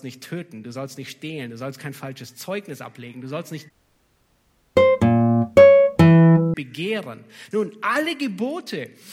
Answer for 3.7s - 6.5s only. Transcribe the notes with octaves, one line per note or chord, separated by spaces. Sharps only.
C5
A#2
C#5
E3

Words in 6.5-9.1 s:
begehren. Nun, alle Gebote